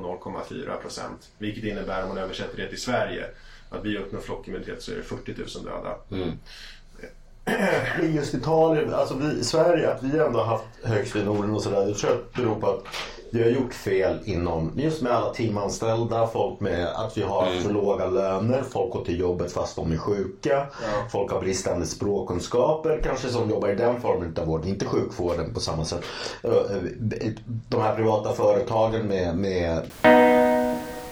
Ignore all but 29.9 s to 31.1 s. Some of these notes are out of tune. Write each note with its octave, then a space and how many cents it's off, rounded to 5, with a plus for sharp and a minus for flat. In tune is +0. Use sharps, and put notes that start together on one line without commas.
B3 +0 D#4 +0